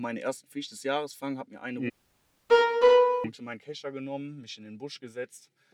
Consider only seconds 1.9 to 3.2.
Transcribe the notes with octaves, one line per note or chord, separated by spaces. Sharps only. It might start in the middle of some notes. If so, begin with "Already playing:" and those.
A#4
B4